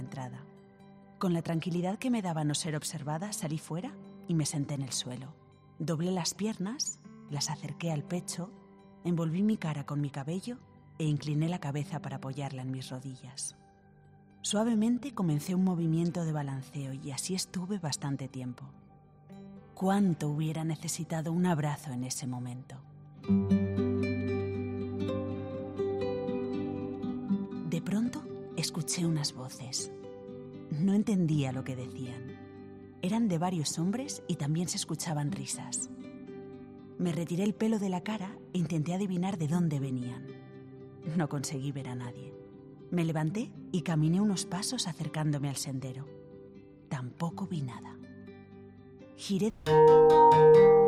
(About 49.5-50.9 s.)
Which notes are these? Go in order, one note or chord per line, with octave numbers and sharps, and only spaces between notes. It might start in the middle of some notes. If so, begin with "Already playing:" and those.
D#3
C4
D#4
D#3
G3